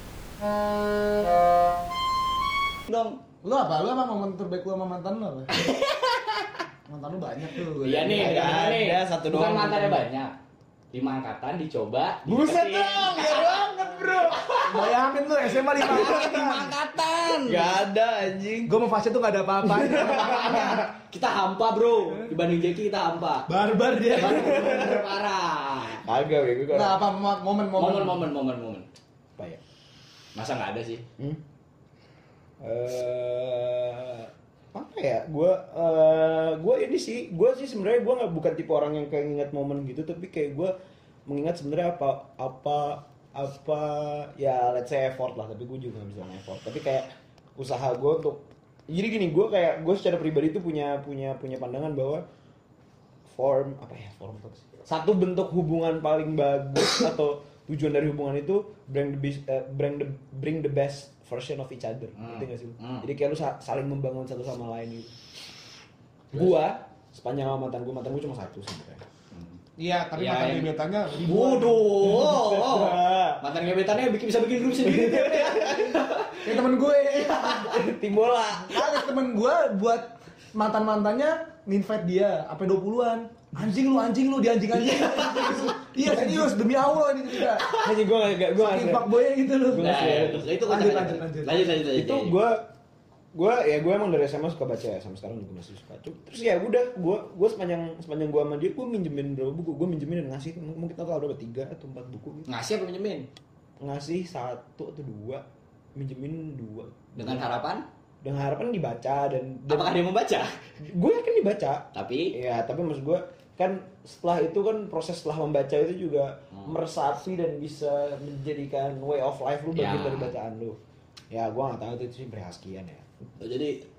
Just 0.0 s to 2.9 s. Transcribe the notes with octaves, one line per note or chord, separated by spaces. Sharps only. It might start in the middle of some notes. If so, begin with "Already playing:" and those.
G#3
F3
C6
C#6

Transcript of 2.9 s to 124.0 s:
dong. Lu apa? Lu apa momen terbaik lu sama mantan lu apa? mantan lu banyak tuh. Iya nih, Ada, ada nih. ada, satu Bukan doang. mantannya banyak. Lima angkatan dicoba. Buset dong, ya banget bro. Bayangin lu SMA lima Lima angkatan. angkatan. Gak ada anjing. Gue mau fase tuh gak ada apa-apanya. Kita hampa bro. Dibanding Jackie kita hampa. Barbar dia. Parah. Kagak bego Nah, apa mo- momen-momen? Momen, momen, momen, momen. Apa ya? Masa nggak ada sih? Hmm? Eh, apa ya? Gue eh gue ini sih, gue sih sebenarnya gue nggak bukan tipe orang yang kayak nginget momen gitu, tapi kayak gue mengingat sebenarnya apa apa apa ya let's say effort lah, tapi gue juga nggak bisa effort. Tapi kayak usaha gue untuk jadi gini, gue kayak gue secara pribadi tuh punya punya punya pandangan bahwa form apa ya form? Satu bentuk hubungan paling bagus atau tujuan dari hubungan itu bring the best, eh, bring the bring the best version of each other. Hmm. Ngerti gak sih? Hmm. Jadi kayak lu sa- saling membangun satu sama lain gitu. Gua sepanjang sama mantan gua, mantan gua cuma satu sebenarnya. Iya, tapi Iya, mantan yang- gebetannya Waduh. Mantan gebetannya bikin bisa bikin grup sendiri. Kayak temen gue. Tim bola. Ada temen gue buat mantan-mantannya ninvite dia, apa 20-an. Anjing lu, anjing lu, di anjing anjing. iya serius, demi Allah ini juga. Hanya gua gak gua Saking nggak- fuckboy gitu lu. Nah, terus itu Lanjut, lanjut, lanjut. Lanjut, lanjut, lanjut. itu gua gua ya gua emang dari SMA suka baca ya sampai sekarang juga masih suka terus ya udah gua gua sepanjang sepanjang gua sama dia gua minjemin berapa buku gua minjemin dan ngasih mungkin total berapa tiga atau empat buku gitu. Ngasih apa pinjemin? ngasih satu atau dua minjemin dua Dengan harapan dengan harapan dibaca dan, dan apakah dia membaca? gue yakin dibaca Tapi ya tapi maksud gue kan setelah itu kan proses setelah membaca itu juga Hmm. meresapi dan bisa menjadikan way of life lu bagian Ya. dari bacaan lu ya gue nggak tahu itu sih perhaskian ya Oh, jadi